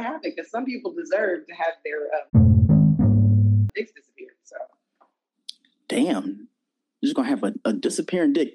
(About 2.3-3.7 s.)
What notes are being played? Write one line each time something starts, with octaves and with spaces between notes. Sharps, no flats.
F2 G#2 B2 A3
D#3 G#3 A#3 C4
G#2 G3 A#3 B3